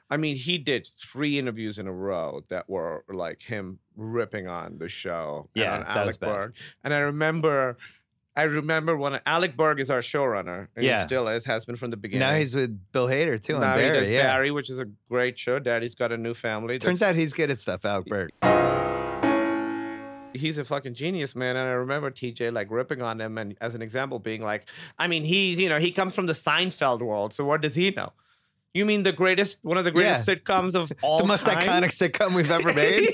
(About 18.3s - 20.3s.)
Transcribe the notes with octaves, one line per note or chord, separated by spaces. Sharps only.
C2 G2 F3 G#4 D#5
A2 C#4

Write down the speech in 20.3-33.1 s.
He's a fucking genius, man. And I remember TJ like ripping on him, and as an example, being like, I mean, he's you know he comes from the Seinfeld world, so what does he know? You mean the greatest, one of the greatest sitcoms of all the most time? iconic sitcom we've ever made.